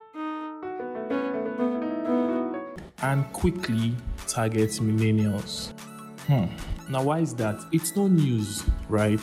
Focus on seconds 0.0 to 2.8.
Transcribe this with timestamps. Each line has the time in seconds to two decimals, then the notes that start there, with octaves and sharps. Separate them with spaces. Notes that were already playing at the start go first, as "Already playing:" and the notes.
Already playing: A4
0.15 D#4
0.63 F#4
0.79 B3
0.95 A3
1.10 B3 C#4
1.34 A3
1.46 B3
1.58 A3 B3
1.74 E4
1.82 D#4
1.90 E4
2.05 B3 E4
2.24 E4
2.29 F#4
2.54 C#5